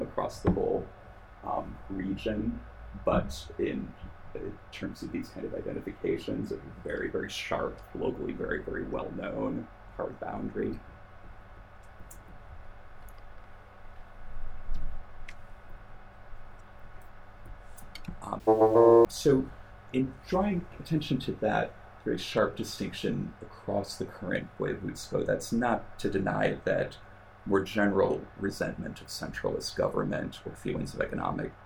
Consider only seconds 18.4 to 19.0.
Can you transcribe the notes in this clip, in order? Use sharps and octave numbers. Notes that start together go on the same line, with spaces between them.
A2
A2
A#2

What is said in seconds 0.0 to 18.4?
across the whole um, region, but in, in, terms of these kind of identifications, a very, very sharp, locally very, very well known hard boundary. Um,